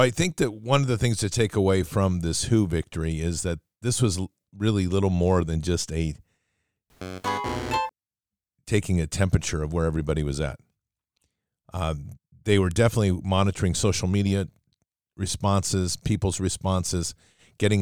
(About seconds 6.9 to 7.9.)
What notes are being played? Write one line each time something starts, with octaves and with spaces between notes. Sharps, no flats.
F#2
G2 B3 G#4 B5 C#6
A#1 F2 B2
C5 A5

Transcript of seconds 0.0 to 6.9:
I think that one of the things to take away from this WHO victory is that this was really little more than just a